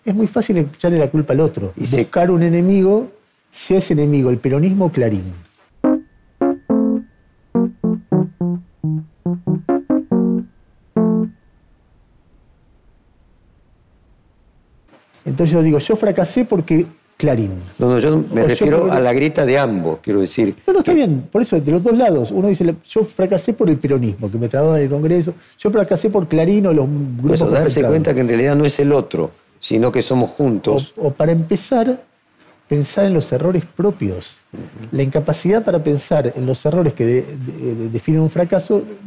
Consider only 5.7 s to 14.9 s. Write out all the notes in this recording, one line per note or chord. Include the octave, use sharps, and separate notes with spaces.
C4 D#4
C#4 F4
A3 C4
F#3 A#3
F3 A3
D#3 F#3
F3
D#3
F3
D#3 F#3
C#4 F4
C4 D#4
F#3 A#3
F3 A3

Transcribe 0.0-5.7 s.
Es muy fácil echarle la culpa al otro. Y Buscar un enemigo, si es enemigo el peronismo, Clarín.